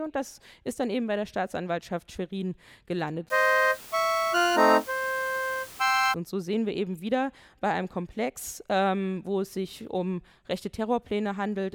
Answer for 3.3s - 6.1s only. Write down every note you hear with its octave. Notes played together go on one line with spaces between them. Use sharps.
C5 D#5
E5 C#6
F4 F6 F#6
A3 C4 D#4 A#5
C5
G5 C6 E6